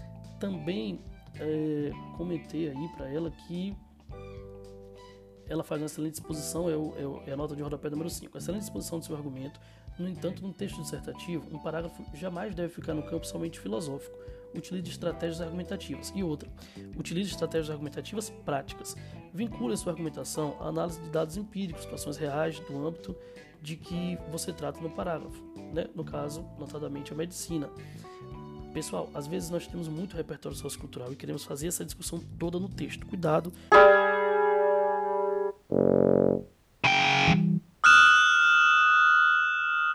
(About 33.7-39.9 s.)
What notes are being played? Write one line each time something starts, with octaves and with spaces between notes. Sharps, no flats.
G3 G#4
F#1
C#3 G5
E3 G3
D#6 F6 F#6 E7